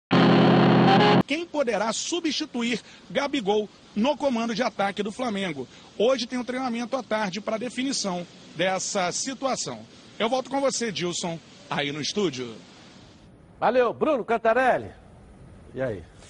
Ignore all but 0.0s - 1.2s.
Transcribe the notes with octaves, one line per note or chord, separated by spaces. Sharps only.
C3 F3 G#3
G4
G#4